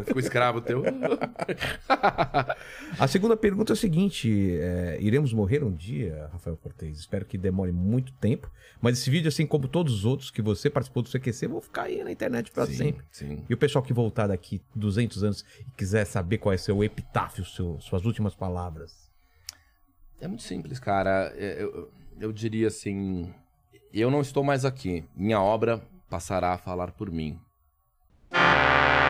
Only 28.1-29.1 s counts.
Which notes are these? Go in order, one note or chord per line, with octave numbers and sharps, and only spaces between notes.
D2 C3 F3 F4